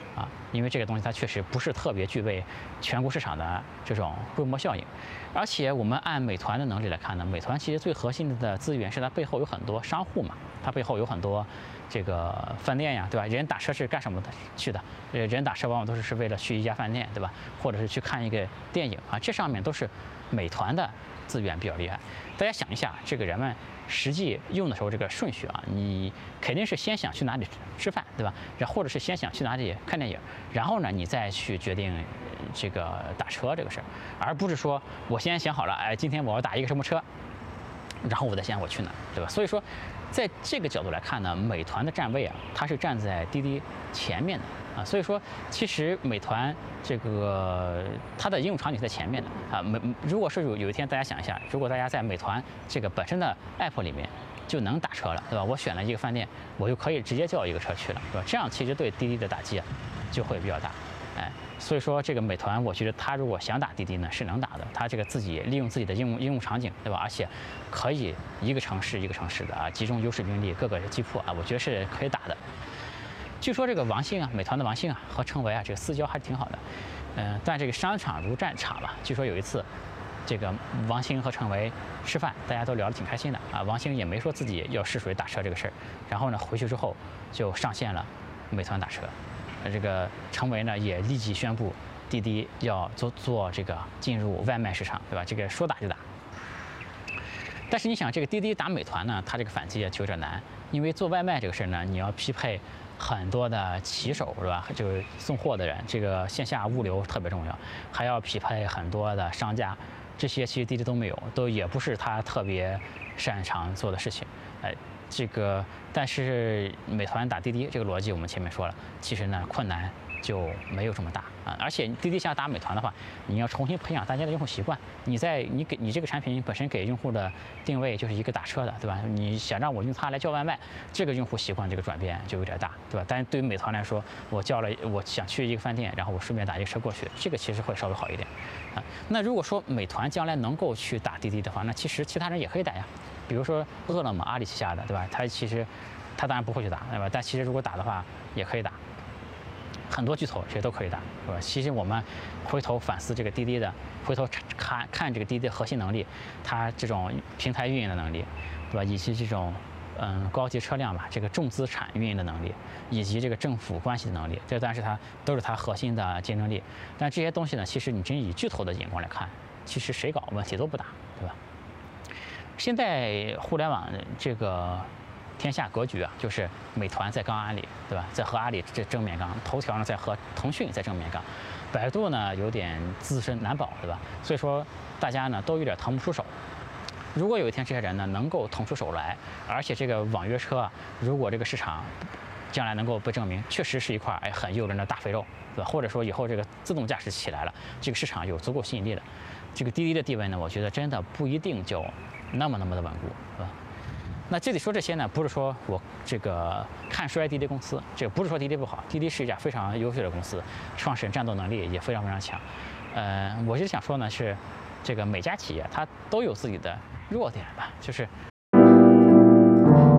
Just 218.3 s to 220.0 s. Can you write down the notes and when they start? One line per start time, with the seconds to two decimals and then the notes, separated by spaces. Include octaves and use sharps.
218.53 A#2 G3 B3 E4
219.08 A#2 G3 B3 E4
219.64 E2 D3 A#3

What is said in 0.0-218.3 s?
啊，因为这个东西它确实不是特别具备全国市场的这种规模效应，而且我们按美团的能力来看呢，美团其实最核心的资源是它背后有很多商户嘛，它背后有很多这个饭店呀，对吧？人打车是干什么的去的？呃，人打车往往都是是为了去一家饭店，对吧？或者是去看一个电影啊，这上面都是美团的资源比较厉害。大家想一下，这个人们。实际用的时候，这个顺序啊，你肯定是先想去哪里吃饭，对吧？然后或者是先想去哪里看电影，然后呢，你再去决定这个打车这个事儿，而不是说我先想好了，哎，今天我要打一个什么车，然后我再想我去哪，对吧？所以说，在这个角度来看呢，美团的站位啊，它是站在滴滴前面的。啊，所以说其实美团这个 它的应用场景在前面的啊，美如果是有有一天大家想一下，如果大家在美团这个本身的 app 里面 就能打车了，对吧？我选了一个饭店，我就可以直接叫一个车去了，对吧？这样其实对滴滴的打击啊就会比较大，哎，所以说这个美团，我觉得它如果想打滴滴呢，是能打的，它这个自己利用自己的应用应用场景，对吧？而且可以一个城市一个城市的啊，集中优势兵力，各个击破啊，我觉得是可以打的。据说这个王兴啊，美团的王兴啊和程维啊，这个私交还挺好的，嗯，但这个商场如战场吧。据说有一次，这个王兴和程维吃饭，大家都聊得挺开心的啊。王兴也没说自己要试水打车这个事儿，然后呢，回去之后就上线了美团打车。呃，这个程维呢也立即宣布滴滴要做做这个进入外卖市场，对吧？这个说打就打。但是你想，这个滴滴打美团呢，它这个反击就有点难，因为做外卖这个事儿呢，你要匹配。很多的骑手是吧？就是送货的人，这个线下物流特别重要，还要匹配很多的商家，这些其实滴滴都没有，都也不是他特别擅长做的事情。哎，这个但是美团打滴滴这个逻辑我们前面说了，其实呢困难。就没有这么大啊！而且滴滴想打美团的话，你要重新培养大家的用户习惯。你在你给你这个产品本身给用户的定位就是一个打车的，对吧？你想让我用它来叫外卖，这个用户习惯这个转变就有点大，对吧？但是对于美团来说，我叫了我想去一个饭店，然后我顺便打一个车过去，这个其实会稍微好一点啊。那如果说美团将来能够去打滴滴的话，那其实其他人也可以打呀。比如说饿了么，阿里旗下的，对吧？他其实他当然不会去打，对吧？但其实如果打的话，也可以打。很多巨头其实都可以打，是吧？其实我们回头反思这个滴滴的，回头看看这个滴滴的核心能力，它这种平台运营的能力，对吧？以及这种嗯高级车辆吧，这个重资产运营的能力，以及这个政府关系的能力，这但是它都是它核心的竞争力。但这些东西呢，其实你真以巨头的眼光来看，其实谁搞问题都不大，对吧？现在互联网这个。天下格局啊，就是美团在刚阿里，对吧？在和阿里这正面刚，头条呢在和腾讯在正面刚，百度呢有点自身难保，对吧？所以说大家呢都有点腾不出手。如果有一天这些人呢能够腾出手来，而且这个网约车啊，如果这个市场将来能够被证明确实是一块哎很诱人的大肥肉，对吧？或者说以后这个自动驾驶起来了，这个市场有足够吸引力的，这个滴滴的地位呢，我觉得真的不一定就那么那么的稳固，是吧？那这里说这些呢，不是说我这个看衰滴滴公司，这个不是说滴滴不好，滴滴是一家非常优秀的公司，创始人战斗能力也非常非常强。呃，我就想说呢，是这个每家企业它都有自己的弱点吧，就是